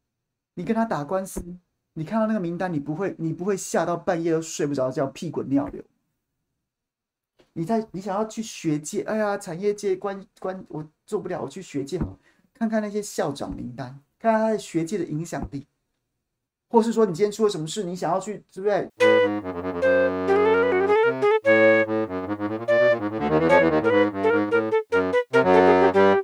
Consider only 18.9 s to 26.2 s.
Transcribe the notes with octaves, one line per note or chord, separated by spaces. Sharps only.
A2 B4
G#2
F#2
F2
F#2
F2
F#2 C5
G4
G#4
A4
A#4
B4
F#4
G4
G#4
A4
C3 A#4
G#4
A4
A2 C#5
A2
F#2
G#2
G#2
A2
A#2
A#2 D5
B2
A#2
G#2
A2
D2 D3
D#2 D#3
E2 E3
F2 F3 C#5
E2 E3
D#2 D#3
A2 A#4
G#2 B4
G2
A4
G#2 A#4
A2 A#4
A4
F#2 A#4
B4
C3 A#4
F#2 F#3
A4
G#4
G4
G2 G3 G4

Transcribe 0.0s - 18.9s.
你跟他打官司，你看到那个名单，你不会，你不会吓到半夜都睡不着觉，屁滚尿流。你在，你想要去学界，哎呀，产业界关关，我做不了，我去学界。看看那些校长名单，看看他在学界的影响力，或是说你今天出了什么事，你想要去，对不对？